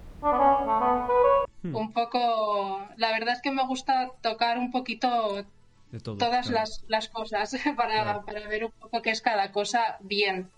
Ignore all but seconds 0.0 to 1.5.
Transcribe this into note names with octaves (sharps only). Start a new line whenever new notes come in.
D4
B3
C#4
A3
B3
B4
C#5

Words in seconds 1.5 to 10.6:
Hmm. un poco. La verdad es que me gusta tocar un poquito De todo. todas claro. las, las cosas para, Claro. para ver un poco qué es cada cosa bien.